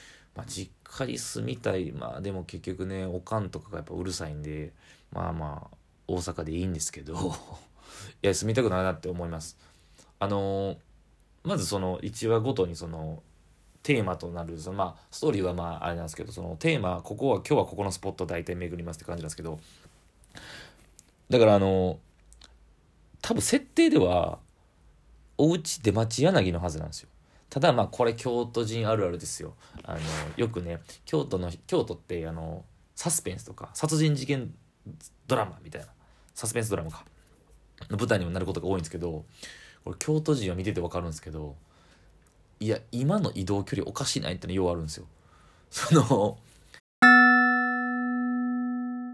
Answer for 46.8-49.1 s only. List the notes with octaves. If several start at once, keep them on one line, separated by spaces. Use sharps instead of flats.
B3 E6 A6